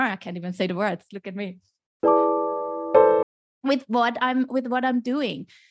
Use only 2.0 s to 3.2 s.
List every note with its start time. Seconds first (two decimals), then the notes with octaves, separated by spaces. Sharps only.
2.03 E4 G#4 B4 D5 A5 D6
2.94 A4 B4 C5 D5 A5 D6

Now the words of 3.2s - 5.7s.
With what I'm with what I'm doing